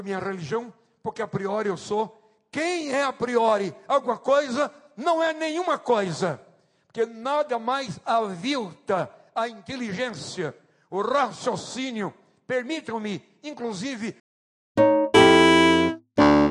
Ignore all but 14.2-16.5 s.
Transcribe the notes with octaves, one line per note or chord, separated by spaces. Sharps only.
D#4 C#5
F2 E4 G4 A4
D2 D4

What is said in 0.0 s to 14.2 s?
minha religião, porque a priori eu sou. Quem é a priori alguma coisa, não é nenhuma coisa, porque nada mais avilta a inteligência, o raciocínio, permitam-me, inclusive,